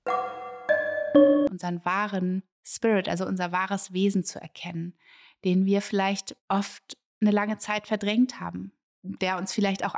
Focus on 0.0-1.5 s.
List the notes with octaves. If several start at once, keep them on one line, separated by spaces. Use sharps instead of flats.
B4 F#5 D6
D5 D#5
D4 C#5